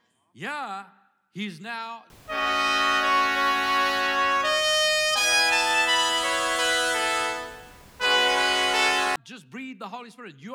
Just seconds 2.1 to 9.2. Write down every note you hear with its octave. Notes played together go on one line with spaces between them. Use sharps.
A3 C#4 F#4 D#5
C#5
C#5
D#5
B3 E4 G#5
A5
B5
C#5
B4
A4
G#3 C#4 F#4 B4
B4
A4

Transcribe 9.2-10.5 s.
just breathed the Holy Spirit. You